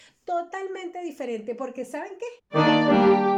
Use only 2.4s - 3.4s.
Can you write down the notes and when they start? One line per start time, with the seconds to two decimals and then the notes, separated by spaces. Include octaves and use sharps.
2.54 D#3 A#3 D4 D5
2.89 G3 A#3 D4 G4